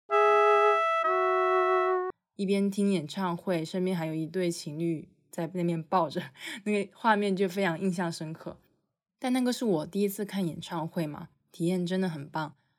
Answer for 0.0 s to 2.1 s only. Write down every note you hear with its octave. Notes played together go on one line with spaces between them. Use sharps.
G#4 E5
F#4 E5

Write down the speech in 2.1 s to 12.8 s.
一边听演唱会，身边还有一对情侣在那边抱着，那个画面就非常印象深刻。但那个是我第一次看演唱会嘛，体验真的很棒。